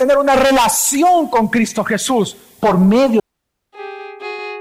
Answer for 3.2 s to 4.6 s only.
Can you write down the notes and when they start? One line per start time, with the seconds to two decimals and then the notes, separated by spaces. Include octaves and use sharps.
3.74 G4 G#4
4.21 F#4 G#4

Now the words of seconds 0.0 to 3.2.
tener una relación con Cristo Jesús por medio